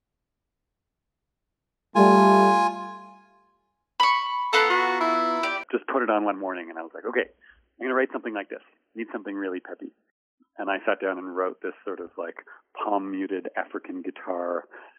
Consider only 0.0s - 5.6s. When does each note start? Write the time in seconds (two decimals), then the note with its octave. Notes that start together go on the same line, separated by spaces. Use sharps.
1.95 G3 A3 F4 G#5
4.00 B5 C#6
4.53 B3 F4 A4 A#5
4.70 F#4
5.01 E4
5.43 G4 D5